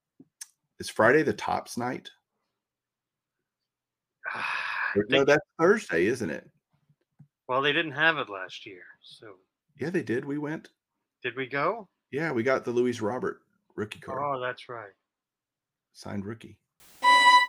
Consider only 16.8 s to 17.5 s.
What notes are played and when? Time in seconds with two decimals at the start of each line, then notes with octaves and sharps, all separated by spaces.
17.04 B5